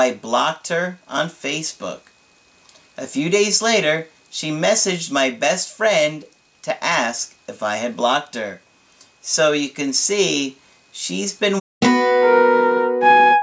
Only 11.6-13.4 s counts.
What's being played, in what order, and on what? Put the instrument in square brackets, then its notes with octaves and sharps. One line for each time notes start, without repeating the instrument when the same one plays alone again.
[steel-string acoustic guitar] B3 F#4 B4
[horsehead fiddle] A#4
G#5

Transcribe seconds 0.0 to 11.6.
I blocked her on Facebook. A few days later, she messaged my best friend to ask if I had blocked her. So you can see she's been